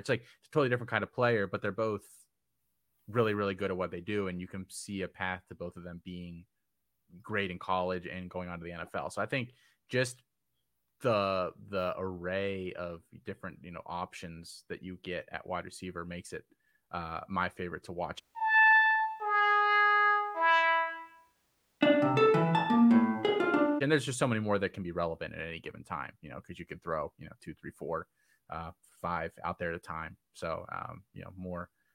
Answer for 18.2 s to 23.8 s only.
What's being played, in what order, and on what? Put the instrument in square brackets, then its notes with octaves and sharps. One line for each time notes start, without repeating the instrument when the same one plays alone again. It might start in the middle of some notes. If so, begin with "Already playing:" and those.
[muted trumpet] A5
G#4
E4
[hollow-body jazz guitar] D4
C3
A4
E3
A5
A#3
A2
G#4
F4
D4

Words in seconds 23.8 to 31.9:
And there's just so many more that can be relevant at any given time, you know, because you can throw you know two, three, four, uh, five out there at a time. So um, you know more